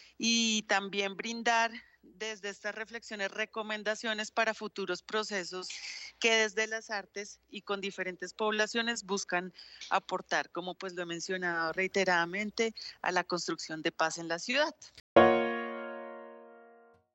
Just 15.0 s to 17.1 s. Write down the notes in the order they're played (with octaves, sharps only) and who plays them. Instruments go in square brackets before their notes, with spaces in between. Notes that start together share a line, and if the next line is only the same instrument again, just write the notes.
[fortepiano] A#3 F4 C#5 D#5 F#5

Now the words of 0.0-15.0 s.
y también brindar desde estas reflexiones recomendaciones para futuros procesos que desde las artes y con diferentes poblaciones buscan aportar, como pues lo he mencionado reiteradamente, a la construcción de paz en la ciudad.